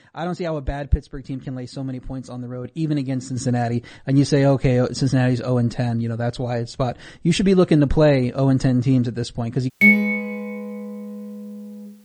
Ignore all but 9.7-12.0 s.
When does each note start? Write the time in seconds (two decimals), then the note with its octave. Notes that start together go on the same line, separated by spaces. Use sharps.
9.81 G#3 B4 C#7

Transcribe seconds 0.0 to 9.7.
I don't see how a bad Pittsburgh team can lay so many points on the road, even against Cincinnati. And you say, okay, oh, Cincinnati's 0 and 10, you know, that's why it's spot. You should be looking to play 0 and 10 teams at this point because you